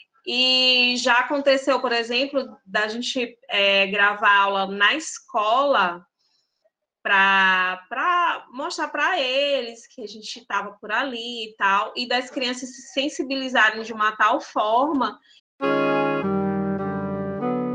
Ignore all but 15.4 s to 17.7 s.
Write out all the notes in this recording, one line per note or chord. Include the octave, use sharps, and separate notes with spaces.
D#3 G#3 C#4 F4 G#4
F#2 D#3 G3
F#2 D3 G3
D3 F#3 B3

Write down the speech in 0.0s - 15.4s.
E já aconteceu, por exemplo, da gente é, gravar aula na escola para mostrar para eles que a gente estava por ali e tal, e das crianças se sensibilizarem de uma tal forma